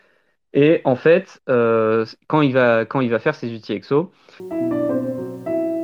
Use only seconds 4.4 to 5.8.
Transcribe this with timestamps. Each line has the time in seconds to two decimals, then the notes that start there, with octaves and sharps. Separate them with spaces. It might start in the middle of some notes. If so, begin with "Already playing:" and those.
Already playing: F#3
4.51 E4 E5
4.60 B2
4.71 D4 D5
4.89 B2 C4 C5
5.17 F#3
5.46 F#3 E4 E5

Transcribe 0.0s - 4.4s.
Et en fait, euh, quand, il va, quand il va faire ces outils EXO,